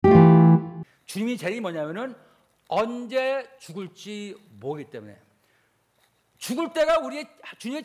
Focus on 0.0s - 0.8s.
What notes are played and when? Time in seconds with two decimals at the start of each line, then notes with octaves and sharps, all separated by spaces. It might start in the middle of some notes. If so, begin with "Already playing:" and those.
0.04 G4
0.08 A3
0.11 F4
0.15 E3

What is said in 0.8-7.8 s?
주님이 제일이 뭐냐면은 언제 죽을지 모르기 때문에 죽을 때가 우리의 주님의